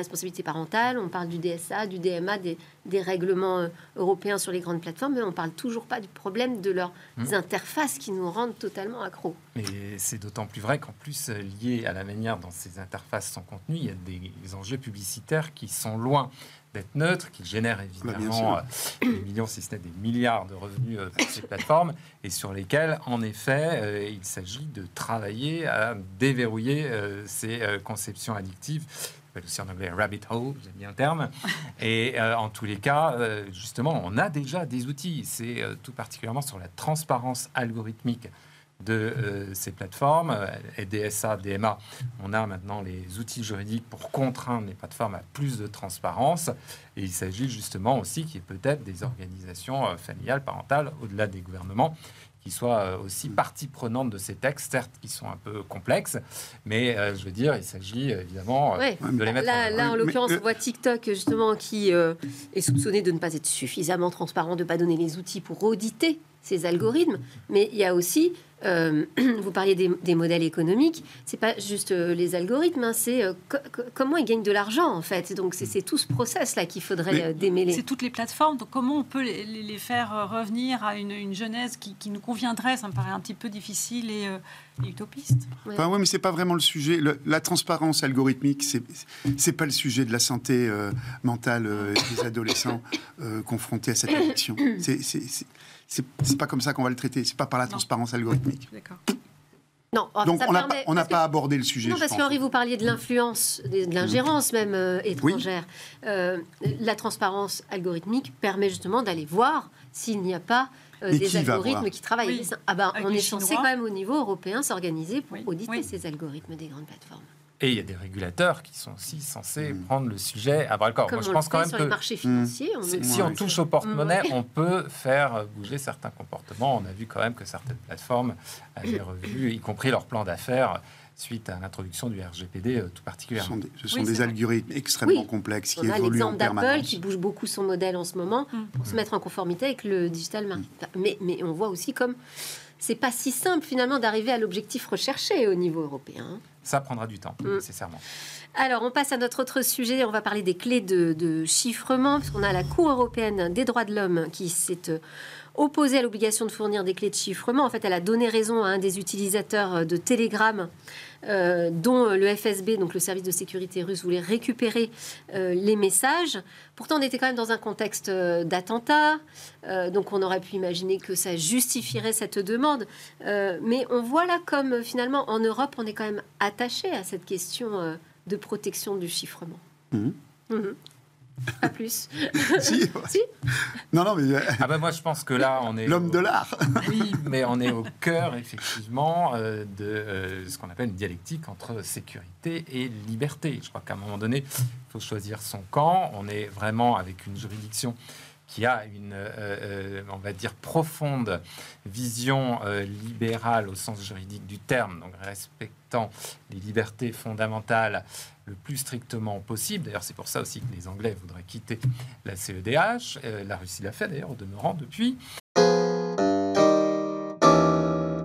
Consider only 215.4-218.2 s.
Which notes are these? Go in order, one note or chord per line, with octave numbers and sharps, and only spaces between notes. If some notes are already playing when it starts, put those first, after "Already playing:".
F3 B3 G#4
G2
D#3 G3 G5
D#2 E3 C#4 A5 D6